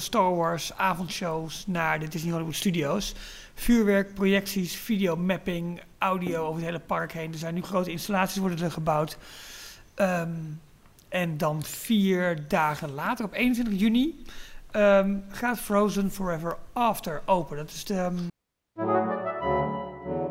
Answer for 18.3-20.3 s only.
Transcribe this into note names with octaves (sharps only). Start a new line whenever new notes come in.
A2 F#3 E4
G#4
F#4
D5
E5
D2 C#3 F#3 B5
E2 D3 F#3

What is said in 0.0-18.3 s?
Star Wars avondshows naar de Disney Hollywood Studios. Vuurwerk, projecties, videomapping, audio over het hele park heen. Er zijn nu grote installaties worden er gebouwd. Ehm, en dan vier dagen later, op 21 juni, ehm, gaat Frozen Forever After open. Dat is de, ehm,